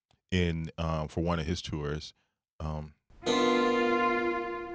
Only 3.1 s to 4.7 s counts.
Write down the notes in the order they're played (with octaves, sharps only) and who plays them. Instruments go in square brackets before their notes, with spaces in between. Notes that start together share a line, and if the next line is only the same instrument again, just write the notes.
[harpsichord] D#3 B3 D4 [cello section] F4